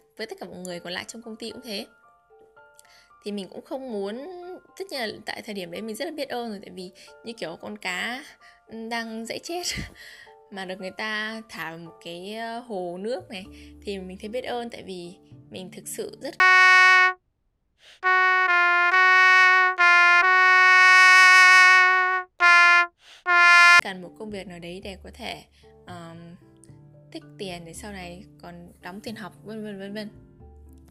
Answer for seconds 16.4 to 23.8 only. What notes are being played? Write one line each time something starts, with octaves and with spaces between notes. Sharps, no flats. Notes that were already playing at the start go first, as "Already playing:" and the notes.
Already playing: F#4
F#4
F4
F#4
F4
F#4
F4
F4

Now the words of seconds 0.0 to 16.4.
với tất cả mọi người còn lại trong công ty cũng thế thì mình cũng không muốn tất nhiên là tại thời điểm đấy mình rất là biết ơn rồi tại vì như kiểu con cá đang dễ chết mà được người ta thả vào một cái ờ, hồ nước này thì mình thấy biết ơn tại vì mình thực sự rất